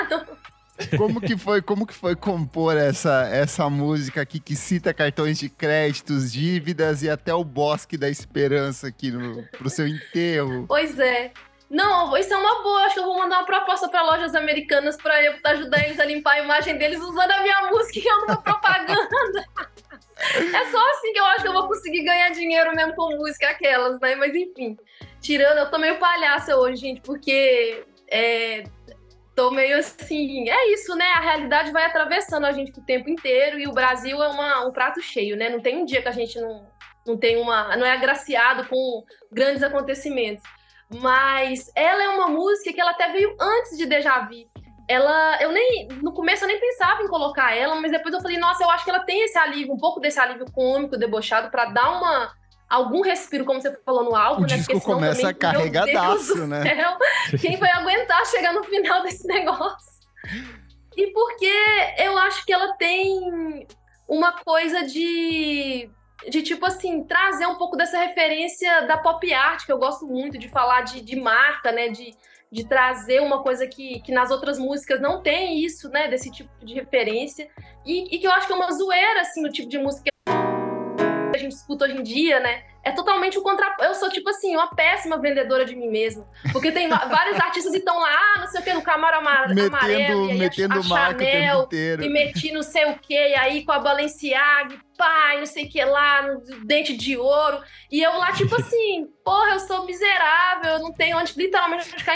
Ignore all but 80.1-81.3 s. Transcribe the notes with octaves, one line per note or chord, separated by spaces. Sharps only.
B2 G3 A#3 D#4
C#3 E3 G#3